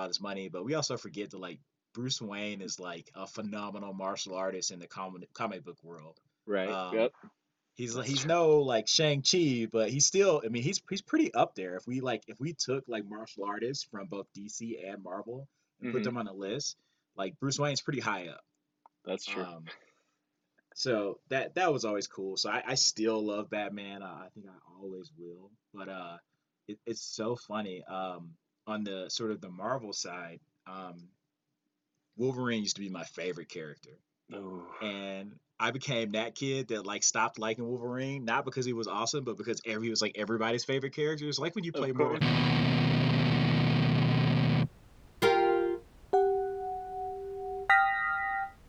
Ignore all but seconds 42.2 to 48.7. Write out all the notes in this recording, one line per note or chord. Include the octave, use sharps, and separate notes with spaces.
D#2 B2
F4 G4 A#4
G4 F#5
G5 D#6 F6 A#6 B6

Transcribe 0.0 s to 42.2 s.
all this money but we also forget that like bruce wayne is like a phenomenal martial artist in the comic comic book world Right. Um, yep. he's he's no like shang-chi but he's still i mean he's he's pretty up there if we like if we took like martial artists from both dc and marvel and put Mhm. them on a list like bruce wayne's pretty high up That's true. um, so that that was always cool. So I, I still love Batman. Uh, I think I always will. But uh, it, it's so funny. Um, on the sort of the Marvel side, um, Wolverine used to be my favorite character, Ooh. and I became that kid that like stopped liking Wolverine not because he was awesome, but because every he was like everybody's favorite character. It's like when you play Mortal.